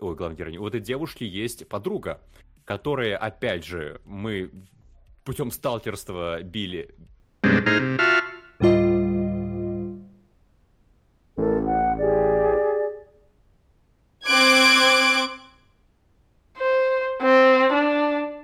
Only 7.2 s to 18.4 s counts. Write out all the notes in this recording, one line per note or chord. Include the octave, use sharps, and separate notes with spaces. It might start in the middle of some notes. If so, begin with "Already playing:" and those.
F#2 B2 G3 G#3 C4 D4
A2 D#4 G#4 C5 A#5 F6
C3
F4 F#4 E5 A5 F6
D2 A2 G3 F4 D#5
A1 A4 A#4
F#5
G4 G#4 D5
C4 D6 F#6 G#6 D7
C5
C4
D4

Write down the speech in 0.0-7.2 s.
Ой, главной героини. У этой девушки есть подруга, которая, опять же, мы путем сталкерства били